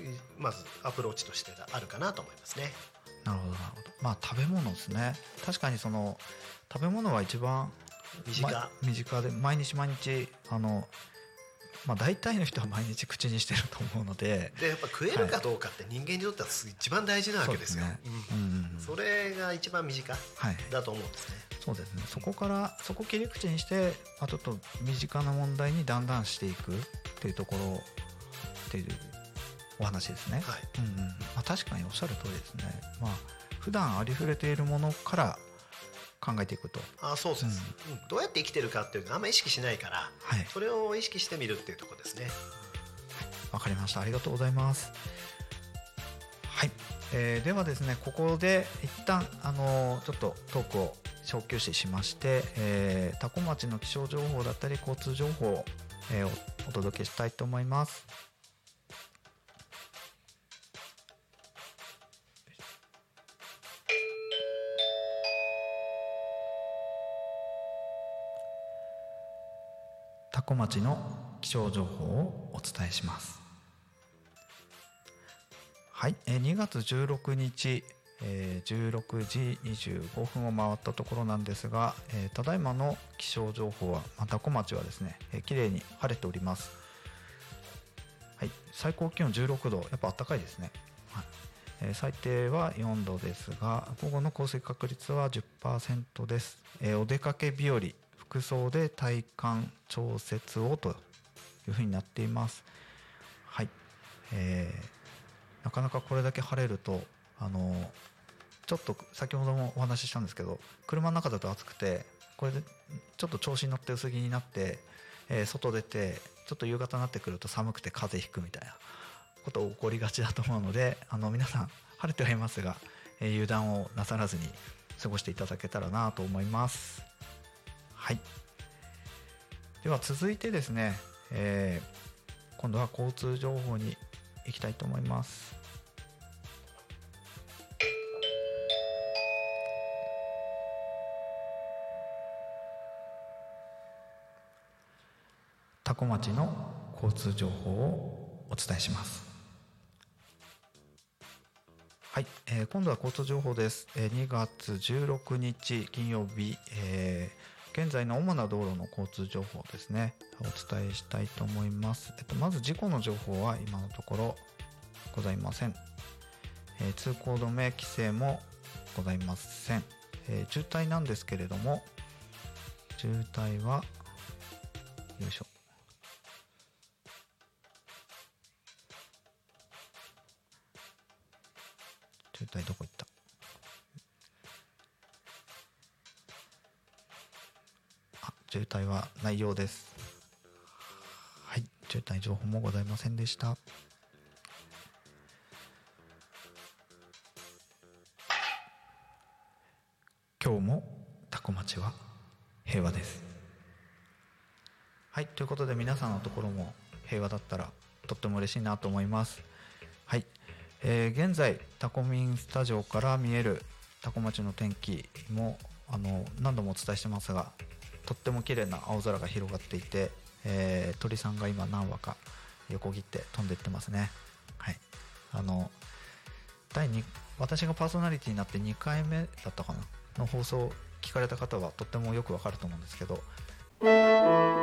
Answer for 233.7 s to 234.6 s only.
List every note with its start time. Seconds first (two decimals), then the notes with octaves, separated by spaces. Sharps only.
233.82 A3 E5
234.23 E3